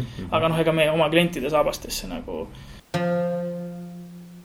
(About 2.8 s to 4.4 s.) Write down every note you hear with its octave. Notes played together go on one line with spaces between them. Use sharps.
F3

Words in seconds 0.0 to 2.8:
-hmm. aga noh, ega meie oma klientide saabastesse nagu